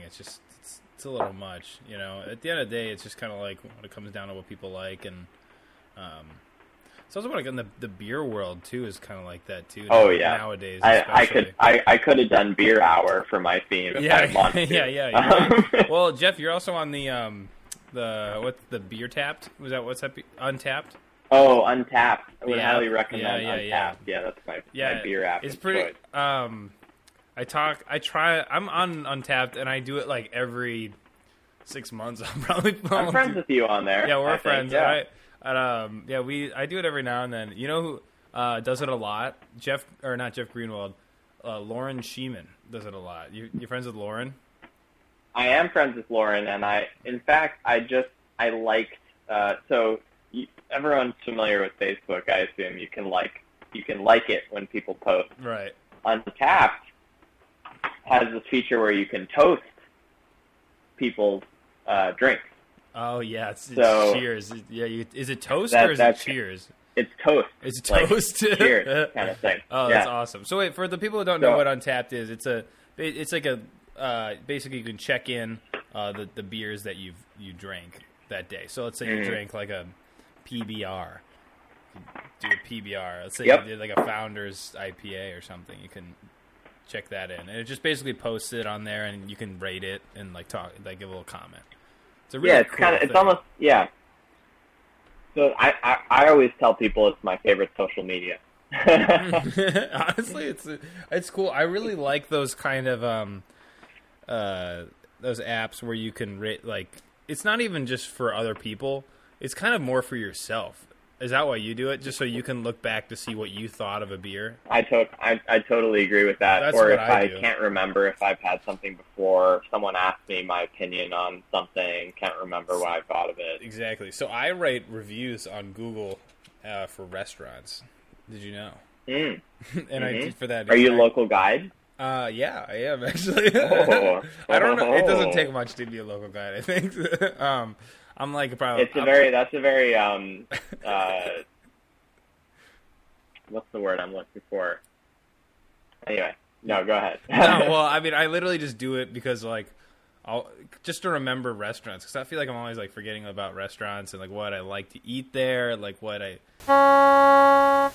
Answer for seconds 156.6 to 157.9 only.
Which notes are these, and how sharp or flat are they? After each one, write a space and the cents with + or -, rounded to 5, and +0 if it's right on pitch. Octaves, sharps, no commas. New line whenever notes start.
C#4 +0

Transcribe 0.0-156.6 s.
It's just it's, it's a little much, you know. At the end of the day, it's just kind of like when it comes down to what people like and um it's also like in the the beer world too is kind of like that too. Oh, yeah. nowadays. I, I could I, I could have done beer hour for my theme if I Yeah, yeah, yeah. you're right. well, Jeff, you're also on the um the what the beer tapped? Was that what's that? Be- untapped? Oh, Untappd. I would Yeah. highly recommend Yeah, yeah, Untappd. Yeah, that's my, Yeah, my beer app. It's pretty. Um, I talk. I try. I'm on Untappd, and I do it like every six months. I'm probably. I'm friends with you on there. Yeah, we're I think, friends. Yeah. Right? And, um, yeah, we. I do it every now and then. You know who uh, does it a lot? Jeff or not Jeff Greenwald. Uh, Lauren Sheeman does it a lot. You, you friends with Lauren? I am friends with Lauren, and I, in fact, I just I liked. Uh, so everyone's familiar with Facebook, I assume. You can like you can like it when people post. Right. Untappd has this feature where you can toast people's uh, drinks. Oh yeah, it's, it's cheers. Yeah, you, is it toast That- or is it cheers? It's toast, It's it like, toast? cheers kind of thing. Oh, that's awesome. So wait, for the people who don't know what Untappd is, it's a it's like a uh, basically you can check in uh, the the beers that you've you drank that day. So let's say you Mhm. drank like a PBR, do a PBR. Let's say Yep. you did like a Founders IPA or something. You can check that in, and it just basically posts it on there, and you can rate it and like talk, like give a little comment. It's a really yeah, it's cool kind of it's almost yeah. So I, I I always tell people it's my favorite social media. Honestly, it's it's cool. I really like those kind of um uh those apps where you can rate like it's not even just for other people. It's kind of more for yourself. Is that why you do it? Just so you can look back to see what you thought of a beer? I, to- I I totally agree with that. That's or if I I, can't remember if I've had something before, someone asked me my opinion on something, can't remember what I thought of it. Exactly. So I write reviews on Google uh, for restaurants. Did you know? Mm. and I Mhm. did for that. Are you a local guide? Uh, yeah, I am actually. Oh. I don't know. It doesn't Oh. take much to be a local guide. I think. um, I'm like probably. It's a I'm- very that's a very um uh what's the word I'm looking for? Anyway, no, go ahead. no, well, I mean, I literally just do it because like, I'll just to remember restaurants because I feel like I'm always like forgetting about restaurants and like what I like to eat there, like what I,